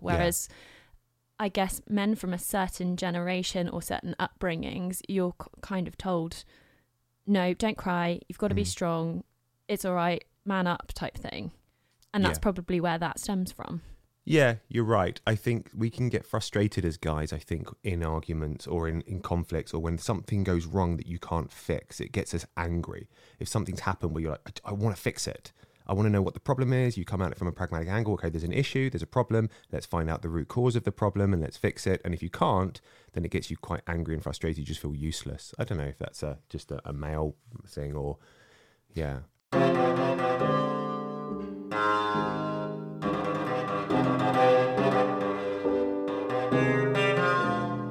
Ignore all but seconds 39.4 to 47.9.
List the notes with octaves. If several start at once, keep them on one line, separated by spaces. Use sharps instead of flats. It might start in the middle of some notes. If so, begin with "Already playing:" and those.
C3 F3 C4 F4
B2
C3
B2
D3 G#3 C4 G4 C5
G3 D4 G#4
G#2
D#3 G#3 C4 D#4 G4
G2 D#3 G3 D4
G#2
G2
G#2
B2
G2
G#2 C3 F3 C4 D#4 G4
G2
G#2
B2
C3 G3 D4 G#4
B2
G2
B3 D4 G4 B4
G#2
B2
C3 D#3 G#3 B3 D#4
G3
F3
B2 G#3 D4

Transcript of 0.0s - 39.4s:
Whereas, I guess men from a certain generation or certain upbringings, you're k- kind of told, no, don't cry. You've got to be Mm. strong. It's all right. Man up type thing. And that's Yeah. probably where that stems from. Yeah, you're right. I think we can get frustrated as guys, I think, in arguments or in, in conflicts or when something goes wrong that you can't fix. It gets us angry. If something's happened where you're like, I, I want to fix it. I want to know what the problem is. You come at it from a pragmatic angle. Okay, there's an issue, there's a problem. Let's find out the root cause of the problem and let's fix it. And if you can't, then it gets you quite angry and frustrated. You just feel useless. I don't know if that's a, just a, a male thing or, yeah.